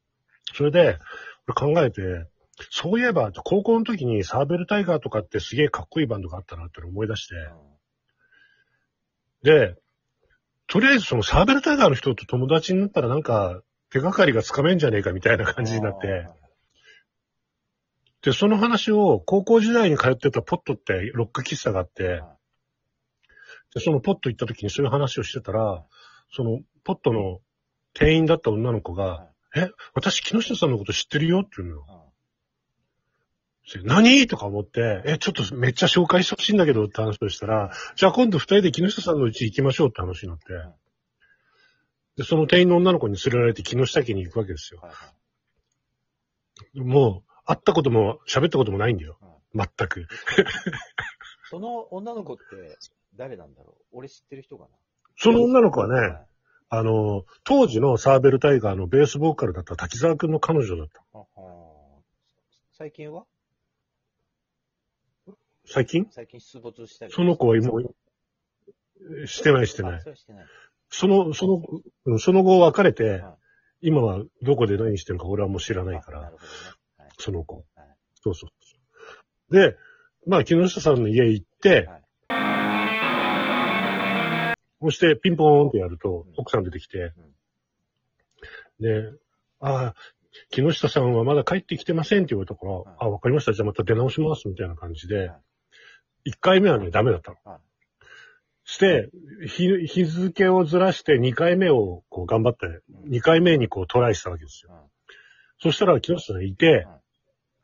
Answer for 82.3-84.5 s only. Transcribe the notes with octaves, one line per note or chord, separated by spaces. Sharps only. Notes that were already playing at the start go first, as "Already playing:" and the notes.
Already playing: A#3 C4
G#2
G#2
A3
A3
F3 B3 C#4
D4
G#2 B3 C#4
F3 C4 D4
A3 B3 C#4
G2 A3
G2 A#3
G2 A3
E3 A#3
E3 A#3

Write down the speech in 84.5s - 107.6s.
そしてピンポーンってやるとうん、奥さん出てきて、で、ああ、木下さんはまだ帰ってきてませんって言われたから、はいあ、わかりました。じゃあまた出直します。みたいな感じでは い、1回目はね、ダメだったの。はいして、日、日付をずらして2回目をこう頑張って、うん2回目にこうトライしたわけですよ。はいそしたら木下さんいて、